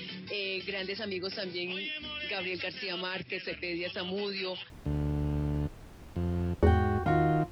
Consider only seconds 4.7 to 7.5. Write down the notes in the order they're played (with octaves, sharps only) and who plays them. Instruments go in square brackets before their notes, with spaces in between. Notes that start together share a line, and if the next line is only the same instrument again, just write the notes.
[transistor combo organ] D2
F2
[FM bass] E2 [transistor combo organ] G#2 [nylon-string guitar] F#4 G5
[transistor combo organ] D#3 [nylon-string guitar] F4 F#4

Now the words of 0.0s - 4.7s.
Eh, grandes amigos también, Gabriel García Márquez, Cepedia Zamudio,